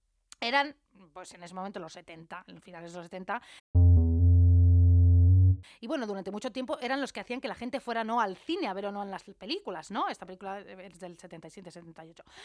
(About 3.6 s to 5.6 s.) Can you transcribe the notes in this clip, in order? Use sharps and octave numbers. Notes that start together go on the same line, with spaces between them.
F2
E2
F2
F#2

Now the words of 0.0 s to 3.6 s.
eran, pues en ese momento los 70, en finales de los 70,